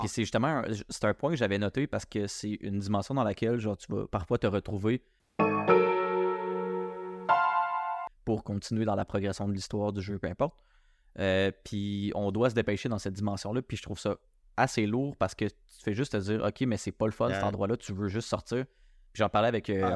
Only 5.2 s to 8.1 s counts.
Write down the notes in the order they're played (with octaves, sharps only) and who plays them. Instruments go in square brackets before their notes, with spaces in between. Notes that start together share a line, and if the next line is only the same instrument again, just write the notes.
[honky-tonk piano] G#1 A4 C#6 D#7
F#3 A4 A#4 E6 D7
F5 F#5 A5 B5 C6 F6